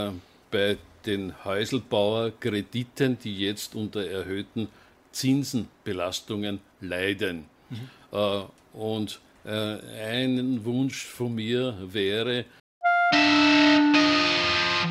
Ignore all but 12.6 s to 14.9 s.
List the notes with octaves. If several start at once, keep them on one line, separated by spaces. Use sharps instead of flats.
F5
D4 D#4 E5
F3 D#5